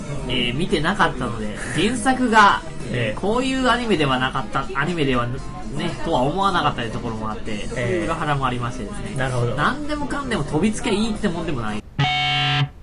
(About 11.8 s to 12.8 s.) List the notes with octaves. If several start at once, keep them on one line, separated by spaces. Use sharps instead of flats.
C#3 F#5